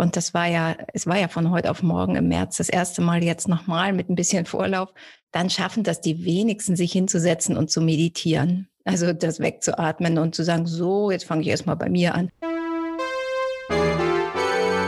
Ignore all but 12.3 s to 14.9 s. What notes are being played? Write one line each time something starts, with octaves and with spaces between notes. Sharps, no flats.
E4
C5
D#2 E3 G#4 D5 C7
F4 G4 A4
F#2 G4 A4 B4 G6 C#7